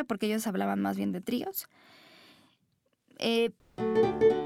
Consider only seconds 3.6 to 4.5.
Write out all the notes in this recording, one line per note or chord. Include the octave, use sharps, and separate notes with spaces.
F#3 A3
A4
D2 G4
A4
D3 F#4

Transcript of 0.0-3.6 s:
porque ellos hablaban más bien de tríos. Eh,